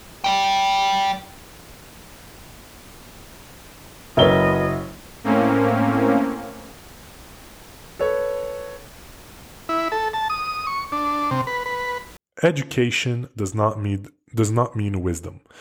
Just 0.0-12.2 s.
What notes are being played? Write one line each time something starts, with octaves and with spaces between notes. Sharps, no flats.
D5 G5
F#1 F#4 A#4 B4 C#5 D#5 E5 G7
A2 A#3 C4 C#4
A4 B4 C#5
E4
A4
A5
D#6
C#6
D4
C3
B4
B4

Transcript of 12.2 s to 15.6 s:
Education does not mean does not mean wisdom.